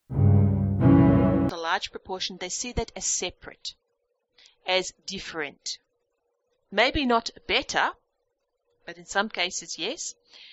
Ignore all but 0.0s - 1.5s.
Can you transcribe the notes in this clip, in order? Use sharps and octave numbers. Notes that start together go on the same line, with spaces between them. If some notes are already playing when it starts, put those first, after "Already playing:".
C#2 G2
C2 F#2 A#2 E3 C#4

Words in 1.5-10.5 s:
a large proportion. They see that as separate, as different. Maybe not better, but in some cases, yes,